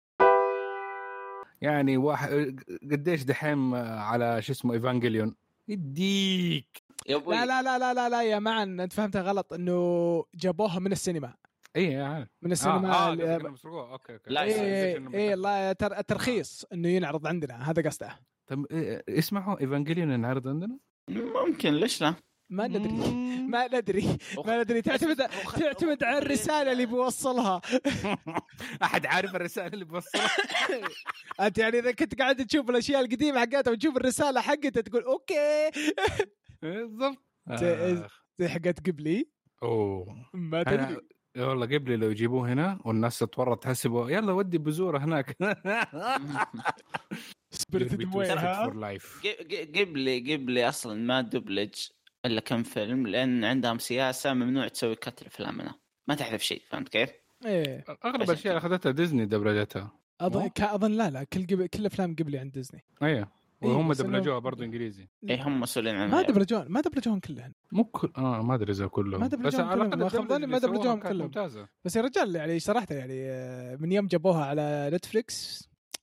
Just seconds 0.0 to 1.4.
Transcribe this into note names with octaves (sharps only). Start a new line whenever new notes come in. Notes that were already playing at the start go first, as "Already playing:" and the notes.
G4 B4 E5